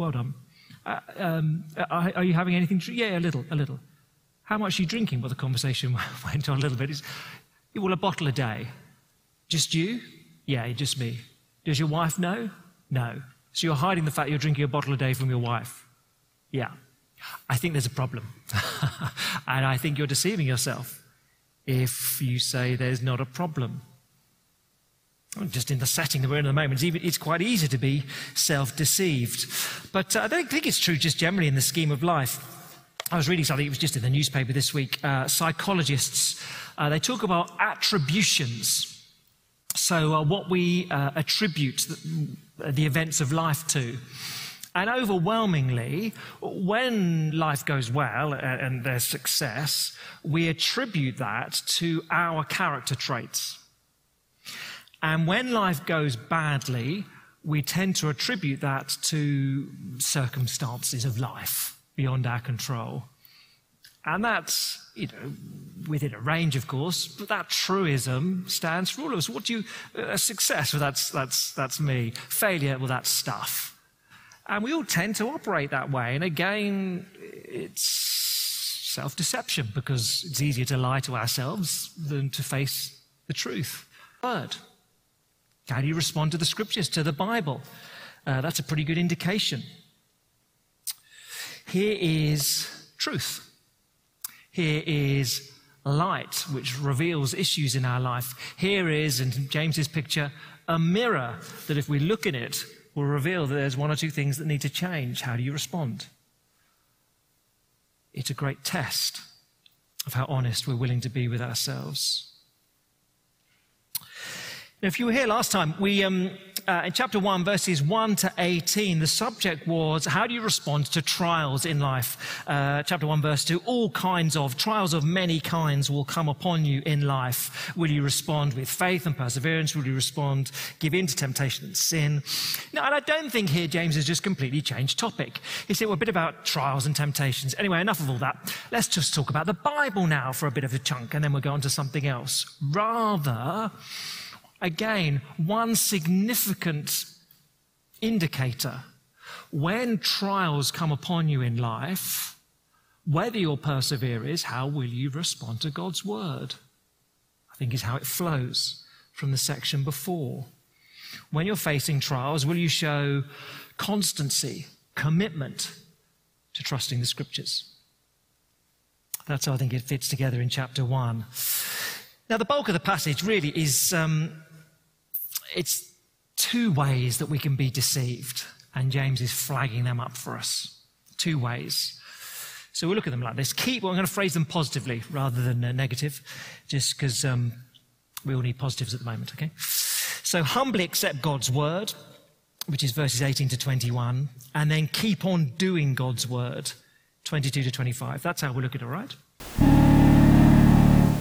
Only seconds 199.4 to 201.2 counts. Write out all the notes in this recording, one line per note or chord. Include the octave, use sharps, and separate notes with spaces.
D1 C#4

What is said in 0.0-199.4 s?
Well done. Um, are, are, you having anything? Yeah, a little, a little. How much are you drinking? Well, the conversation went on a little bit. It's, well, a bottle a day. Just you? Yeah, just me. Does your wife know? No. So you're hiding the fact you're drinking a bottle a day from your wife. Yeah, I think there's a problem. and I think you're deceiving yourself if you say there's not a problem. Just in the setting that we're in at the moment, it's quite easy to be self deceived. But uh, I don't think it's true just generally in the scheme of life. I was reading something, it was just in the newspaper this week. Uh, psychologists, uh, they talk about attributions. So, uh, what we uh, attribute the, the events of life to. And overwhelmingly, when life goes well and there's success, we attribute that to our character traits. And when life goes badly, we tend to attribute that to circumstances of life beyond our control. And that's, you know, within a range, of course, but that truism stands for all of us. What do you, uh, success, well, that's, that's, that's me. Failure, well, that's stuff. And we all tend to operate that way. And again, it's self deception because it's easier to lie to ourselves than to face the truth. word? How do you respond to the scriptures, to the Bible? Uh, that's a pretty good indication. Here is truth. Here is light, which reveals issues in our life. Here is, in James's picture, a mirror that if we look in it, will reveal that there's one or two things that need to change. How do you respond? It's a great test of how honest we're willing to be with ourselves. If you were here last time, we, um, uh, in chapter 1, verses 1 to 18, the subject was how do you respond to trials in life? Uh, chapter 1, verse 2, all kinds of trials of many kinds will come upon you in life. Will you respond with faith and perseverance? Will you respond, give in to temptation and sin? Now, and I don't think here James has just completely changed topic. He said, well, a bit about trials and temptations. Anyway, enough of all that. Let's just talk about the Bible now for a bit of a chunk, and then we'll go on to something else. Rather, Again, one significant indicator when trials come upon you in life, whether you'll persevere is how will you respond to God's word? I think is how it flows from the section before. When you're facing trials, will you show constancy, commitment to trusting the scriptures? That's how I think it fits together in chapter one. Now, the bulk of the passage really is um, it's two ways that we can be deceived, and James is flagging them up for us. Two ways. So we'll look at them like this. Keep, well, I'm going to phrase them positively rather than uh, negative, just because um, we all need positives at the moment, okay? So humbly accept God's word, which is verses 18 to 21, and then keep on doing God's word, 22 to 25. That's how we look at it, all right?